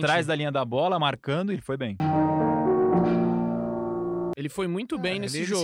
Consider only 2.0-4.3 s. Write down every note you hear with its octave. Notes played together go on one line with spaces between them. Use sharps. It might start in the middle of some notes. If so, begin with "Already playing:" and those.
Already playing: F#1 D#3
D#4
A#3
F#4
A#1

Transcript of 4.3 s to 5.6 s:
Ele foi muito bem É, nesse ele jogo.